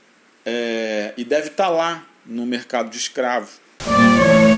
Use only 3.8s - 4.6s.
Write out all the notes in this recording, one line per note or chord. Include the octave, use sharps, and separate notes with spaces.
A#2 G3 C4 D5
E3 A3 D4 C#5